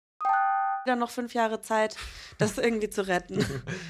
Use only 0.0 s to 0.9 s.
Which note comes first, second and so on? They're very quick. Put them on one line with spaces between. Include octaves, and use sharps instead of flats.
D#6 G5 A5 F#6